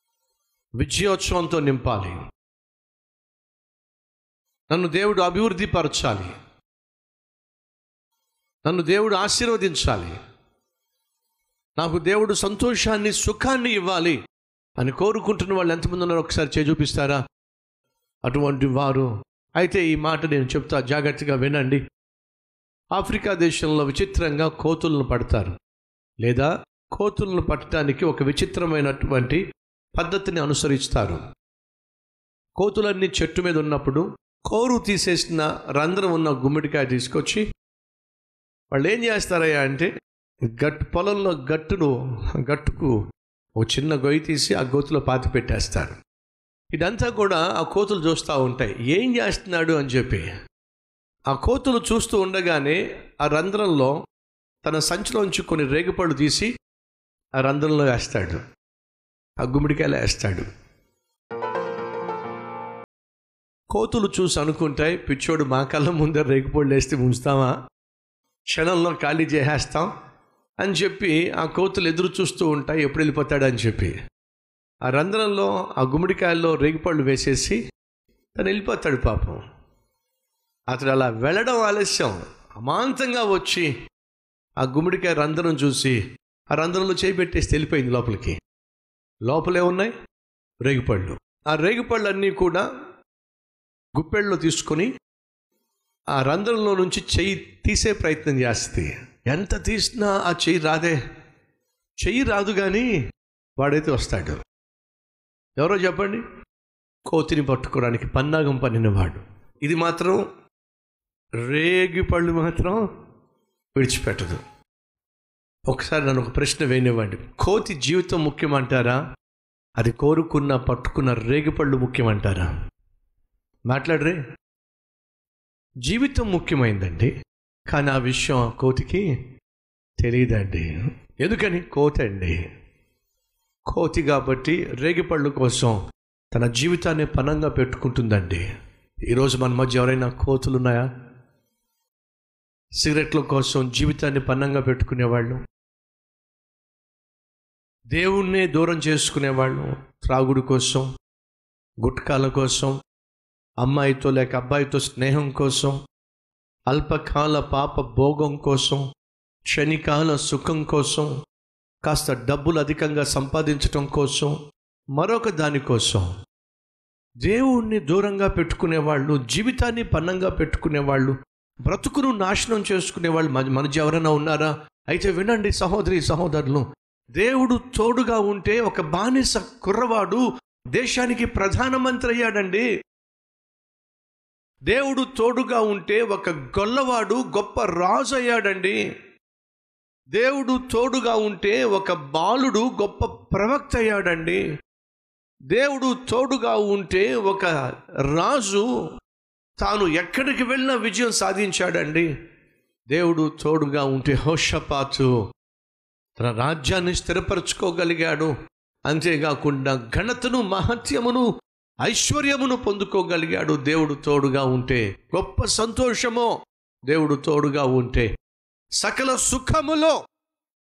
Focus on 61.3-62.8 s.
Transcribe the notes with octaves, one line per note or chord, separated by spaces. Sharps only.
A#2 A#4
A4 B4
F3 A#4 C5
A#4
A#2 A#4
A#4
F3
A4
A#2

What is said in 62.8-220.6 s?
కోతులు చూసి అనుకుంటాయి పిచ్చోడు మా కళ్ళ ముందర రేగుపళ్ళు వేస్తే ఉంచుతామా? క్షణంలో ఖాళీ చేసేస్తాం అని చెప్పి ఆ కోతులు ఎదురు చూస్తూ ఉంటాయి ఎప్పుడు వెళ్ళిపోతాడు అని చెప్పి. ఆ రంధ్రంలో ఆ గుమ్మడికాయల్లో రేగిపళ్ళు వేసేసి తను వెళ్ళిపోతాడు పాపం. అతడు అలా వెళ్ళడం ఆలస్యం. అమాంతంగా వచ్చి ఆ గుమ్మడికాయ రంధ్రం చూసి ఆ రంధ్రంలో చేయి పెట్టేసి వెళ్ళిపోయింది లోపలికి. లోపలే ఉన్నాయి రేగిపళ్ళు. ఆ రేగిపళ్ళు అన్నీ కూడా గుప్పెళ్ళలో తీసుకొని ఆ రంధ్రంలో నుంచి చెయ్యి తీసే ప్రయత్నం చేస్తుంది ఎంత తీసినా ఆ చెయ్యి రాదే. చెయ్యి రాదు కానీ వాడైతే వస్తాడు. ఎవరో చెప్పండి? కోతిని పట్టుకోవడానికి పన్నాగం పన్నినవాడు. ఇది మాత్రం రేగి పళ్ళు మాత్రం విడిచిపెట్టదు. ఒకసారి నన్ను ఒక ప్రశ్న వేయనివ్వండి. కోతి జీవితం ముఖ్యమంటారా? అది కోరుకున్న పట్టుకున్న రేగిపళ్ళు ముఖ్యమంటారా? మాట్లాడరే. జీవితం ముఖ్యమైందండి. కానీ ఆ విషయం కోతికి తెలియదండి. ఎందుకని? కోతి అండి. కోతి కాబట్టి రేగిపళ్ళు కోసం తన జీవితాన్ని పనంగా పెట్టుకుంటుందండి. ఈరోజు మన మధ్య ఎవరైనా కోతులు ఉన్నాయా సిగరెట్ల కోసం జీవితాన్ని పన్నంగా పెట్టుకునేవాళ్ళు. దేవుణ్ణే దూరం చేసుకునేవాళ్ళు త్రాగుడు కోసం గుట్కాల కోసం అమ్మాయితో లేక అబ్బాయితో స్నేహం కోసం అల్పకాల పాప భోగం కోసం క్షణికాల సుఖం కోసం కాస్త డబ్బులు అధికంగా సంపాదించటం కోసం మరొక దానికోసం దేవుణ్ణి దూరంగా పెట్టుకునేవాళ్ళు జీవితాన్ని పన్నంగా పెట్టుకునేవాళ్ళు బ్రతుకును నాశనం చేసుకునేవాళ్ళు మన మధ్య ఎవరైనా ఉన్నారా? అయితే వినండి సహోదరి సహోదరులు దేవుడు తోడుగా ఉంటే ఒక బానిస కుర్రవాడు దేశానికి ప్రధానమంత్రి అయ్యాడండి దేవుడు తోడుగా ఉంటే ఒక గొల్లవాడు గొప్ప రాజు అయ్యాడండి దేవుడు తోడుగా ఉంటే ఒక బాలుడు గొప్ప ప్రవక్త అయ్యాడండి దేవుడు తోడుగా ఉంటే ఒక రాజు తాను ఎక్కడికి వెళ్ళినా విజయం సాధించాడండి. దేవుడు తోడుగా ఉంటే హోషపాతు. తన రాజ్యాన్ని స్థిరపరచుకోగలిగాడు. అంతేకాకుండా ఘనతను మహత్యమును ఐశ్వర్యమును పొందుకోగలిగాడు. దేవుడు తోడుగా ఉంటే గొప్ప సంతోషమో. దేవుడు తోడుగా ఉంటే సకల సుఖములో